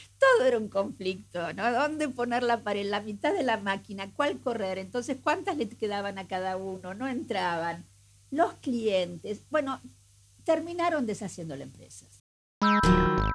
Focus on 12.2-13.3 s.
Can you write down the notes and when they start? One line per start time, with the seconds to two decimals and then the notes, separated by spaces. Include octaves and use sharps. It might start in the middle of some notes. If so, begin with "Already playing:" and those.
12.62 G#3 B5 E6 G6
12.83 D1 D#3 F3 F#3
13.18 G#1